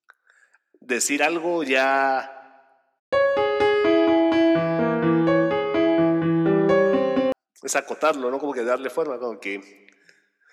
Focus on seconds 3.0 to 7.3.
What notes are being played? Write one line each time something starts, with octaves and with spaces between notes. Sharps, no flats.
C#5
G#4
G#4
E4
E4
E4
E3
A#3
E3
C#5
G#4
E4
E3
E3
G3
C#5
C4
C4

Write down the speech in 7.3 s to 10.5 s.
es acotarlo, ¿no? Como que darle forma, como que